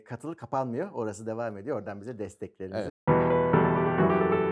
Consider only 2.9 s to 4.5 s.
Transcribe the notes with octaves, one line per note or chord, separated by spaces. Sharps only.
E2 B2 G3 B4
B4
E2 B2 G3 A4
A4
G4
G4
F#2 E3 G3 F#4
G4
A4
A4